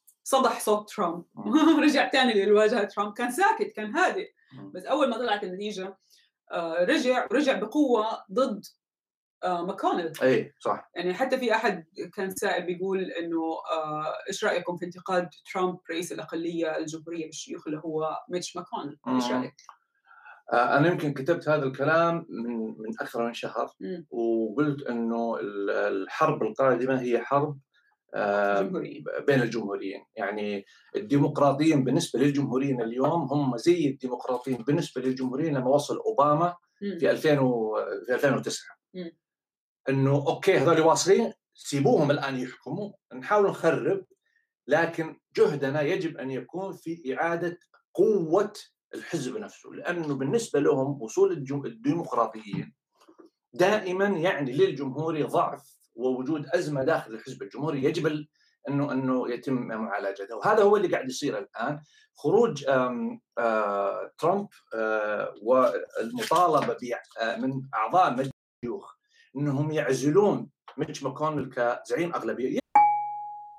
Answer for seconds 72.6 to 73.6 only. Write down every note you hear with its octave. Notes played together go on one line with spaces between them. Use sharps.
G#5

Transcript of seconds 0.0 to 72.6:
صدح صوت ترامب. رجع تاني للواجهة. ترامب كان ساكت كان هادئ. بس أول ما طلعت النتيجة آه رجع رجع بقوة ضد آه ماكونل اي صح. يعني حتى في أحد كان سائل بيقول إنه آه إيش رأيكم في انتقاد ترامب رئيس الأقلية الجمهورية بالشيوخ اللي هو ميتش ماكونل إيش رأيك؟ أنا يمكن كتبت هذا الكلام من من أكثر من شهر. وقلت إنه الحرب القادمة هي حرب. بين الجمهوريين يعني الديمقراطيين بالنسبة للجمهوريين اليوم هم زي الديمقراطيين بالنسبة للجمهوريين لما وصل أوباما مم. في 2000 و... في 2009 مم. إنه أوكي هذول واصلين سيبوهم الآن يحكموا نحاول نخرب لكن جهدنا يجب أن يكون في إعادة قوة الحزب نفسه لأنه بالنسبة لهم وصول. الديمقراطيين دائما يعني للجمهوري ضعف ووجود أزمة داخل الحزب الجمهوري يجب. انه أنه يتم معالجتها وهذا هو اللي قاعد يصير الآن. خروج آم ترامب آم والمطالبة ب من أعضاء مجلس الشيوخ أنهم يعزلون ميتش ماكونل كزعيم أغلبية.